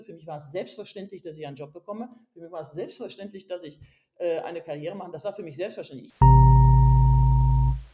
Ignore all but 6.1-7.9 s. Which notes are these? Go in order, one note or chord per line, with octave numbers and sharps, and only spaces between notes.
A1 C3 A#5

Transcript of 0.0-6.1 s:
Für mich war es selbstverständlich, dass ich einen Job bekomme. Für mich war es selbstverständlich, dass ich äh, eine Karriere mache. Das war für mich selbstverständlich.